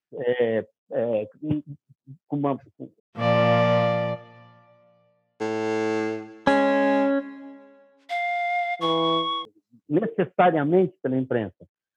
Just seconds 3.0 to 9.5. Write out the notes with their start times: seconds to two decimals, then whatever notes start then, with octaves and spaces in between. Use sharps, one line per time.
3.16 A#2 F3 D5
5.41 A2
6.47 G#3 C#4
8.10 F5
8.81 E3 C#6